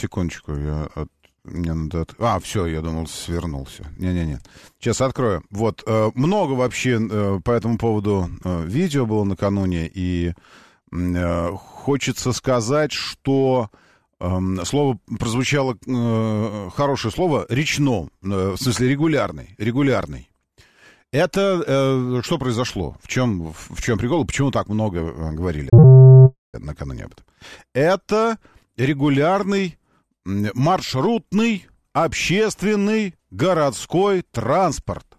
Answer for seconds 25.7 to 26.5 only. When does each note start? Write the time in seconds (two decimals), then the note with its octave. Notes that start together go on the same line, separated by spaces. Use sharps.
25.72 A#2
25.78 D#3
25.83 C3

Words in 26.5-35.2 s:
накануне об этом? Это регулярный маршрутный общественный городской транспорт